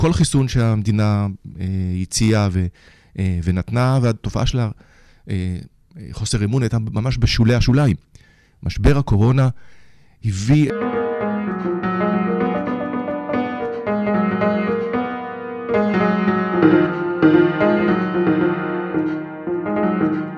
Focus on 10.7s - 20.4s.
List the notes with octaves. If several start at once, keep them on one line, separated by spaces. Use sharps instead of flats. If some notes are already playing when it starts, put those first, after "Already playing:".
Already playing: G#3 A#3
B3
A#3
G#3
F#3
F3
F#3
G#3
F#3
A#3
B3
D4
B3
D4
B3
D4
D4
B3
A#3
G#3
G#3
F#3
F#3
G#3
A#3
B3
A#3
G#3
F#3
G#3
F#3
F3
D#3
F3
D#3
F3
G#3
F3
F#3
F3
D#3
F3
D#3
F3
G#3
G#3
F#3
D#3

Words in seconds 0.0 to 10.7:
כל חיסון שהמדינה אה, הציעה אה, ונתנה, והתופעה של חוסר אמון הייתה ממש בשולי השוליים. משבר הקורונה הביא